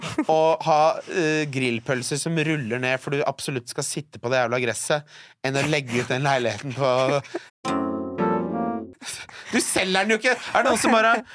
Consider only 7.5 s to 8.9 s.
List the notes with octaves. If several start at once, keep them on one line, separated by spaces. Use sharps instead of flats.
F#2 A2 C4
A#2 F3 G3 C#4 A4
A2 A#3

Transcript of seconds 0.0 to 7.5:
Og ha uh, grillpølser som ruller ned for du absolutt skal sitte på det jævla gresset, enn å legge ut den leiligheten på